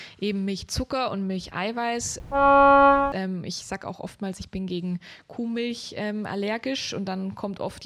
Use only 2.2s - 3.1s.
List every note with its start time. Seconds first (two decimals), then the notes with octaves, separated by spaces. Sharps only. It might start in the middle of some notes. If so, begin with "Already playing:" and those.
2.33 C#4